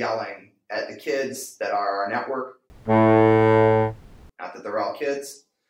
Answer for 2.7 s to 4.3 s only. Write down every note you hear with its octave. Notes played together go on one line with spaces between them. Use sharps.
A2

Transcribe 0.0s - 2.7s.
yelling at the kids that are our network.